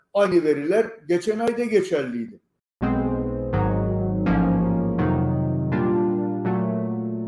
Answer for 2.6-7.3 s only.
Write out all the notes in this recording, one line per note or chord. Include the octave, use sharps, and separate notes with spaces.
B1 B2 G#3 C4
G#1 G#2 D#3 F#3
A1 G#2 F3 A#3 C#4
F2 C3 D#3 F#3
A#2 G3 A#3 D4 F4
A#2 F#3 A3